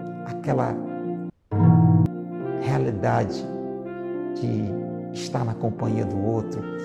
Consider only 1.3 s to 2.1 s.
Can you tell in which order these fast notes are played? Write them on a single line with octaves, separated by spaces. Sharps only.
G#2 A#3 E3 B2